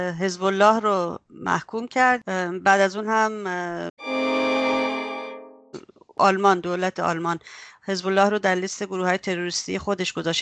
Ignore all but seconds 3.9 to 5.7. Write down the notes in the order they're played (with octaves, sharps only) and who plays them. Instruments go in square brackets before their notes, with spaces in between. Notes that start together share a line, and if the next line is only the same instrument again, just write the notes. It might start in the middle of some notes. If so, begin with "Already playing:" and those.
[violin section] A3 C4 D#4 G#4 D6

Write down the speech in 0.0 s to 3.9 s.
حزب الله رو محکوم کرد. بعد از اون هم